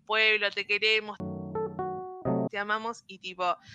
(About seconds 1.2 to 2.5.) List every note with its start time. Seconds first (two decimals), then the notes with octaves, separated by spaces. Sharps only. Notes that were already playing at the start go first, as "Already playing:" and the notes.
Already playing: F#2 D#3 F#3 A3 F#4
1.55 A4
1.79 F#4
2.25 C3 F#3 A3 D#5